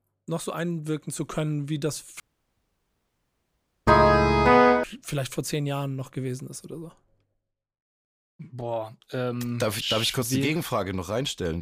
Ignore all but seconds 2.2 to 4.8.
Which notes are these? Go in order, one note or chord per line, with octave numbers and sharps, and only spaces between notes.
C#2 A2 F3 D#4 E4 G#4
B3 F#5